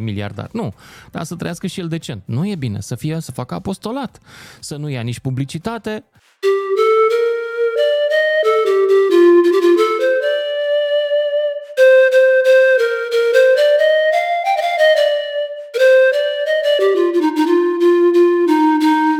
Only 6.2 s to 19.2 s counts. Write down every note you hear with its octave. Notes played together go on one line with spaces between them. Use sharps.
G4
A4
A#4
D5
D#5
A4
G4
G4
F4
F4
G4
F4
A4
C5
D5
C5
C5
C5
A#4
A#4
C5
D5
D#5
F5
G5
D#5
F5
D#5
D5
A#4
C5
D5
D#5
D5
G4
F4
F4
D#4
D#4
F4
F4
F4
D#4
D#4